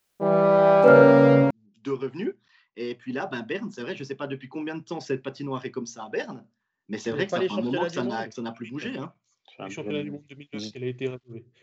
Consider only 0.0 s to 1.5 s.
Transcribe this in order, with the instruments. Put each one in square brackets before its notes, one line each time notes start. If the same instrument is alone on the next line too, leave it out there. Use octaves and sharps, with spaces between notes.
[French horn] E3 [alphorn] G3
[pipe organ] C#3 [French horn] A#3 [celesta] B4 C#5 F6